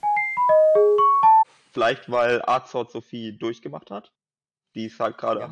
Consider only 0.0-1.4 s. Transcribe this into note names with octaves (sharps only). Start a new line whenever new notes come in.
G#5
C7
B5
D#5
G#4
C#6
A5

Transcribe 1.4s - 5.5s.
Vielleicht weil Arzort so viel durchgemacht hat. Die ist halt gerade ja.